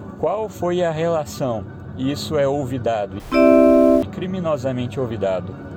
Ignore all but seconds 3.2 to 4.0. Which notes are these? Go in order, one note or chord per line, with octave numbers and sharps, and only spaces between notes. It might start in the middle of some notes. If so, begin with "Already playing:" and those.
C4 E4 G4 D5 E5 C6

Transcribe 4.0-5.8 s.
e criminosamente olvidado